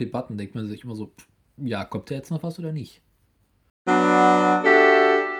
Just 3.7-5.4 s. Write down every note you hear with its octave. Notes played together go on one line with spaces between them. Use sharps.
F#3 B3 D4
D4 F#4 G4 A4 E5